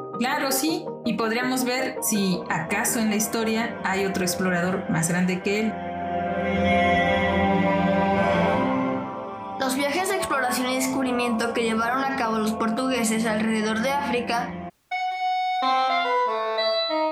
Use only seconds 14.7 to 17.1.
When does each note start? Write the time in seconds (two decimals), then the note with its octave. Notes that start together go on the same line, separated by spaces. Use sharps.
14.91 F#5
15.11 F#5
15.62 C4
15.89 F5
16.04 B4
16.27 A3
16.58 E5
16.89 D#4